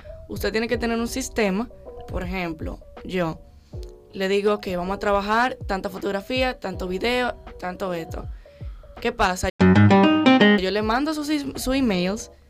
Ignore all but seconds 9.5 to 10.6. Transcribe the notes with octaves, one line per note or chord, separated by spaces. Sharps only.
F#2
G#2
G3
D#4
C4
G#3